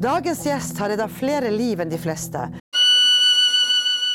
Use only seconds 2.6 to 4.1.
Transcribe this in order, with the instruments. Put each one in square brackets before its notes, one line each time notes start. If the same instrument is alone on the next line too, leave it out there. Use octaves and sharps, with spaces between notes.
[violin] F#6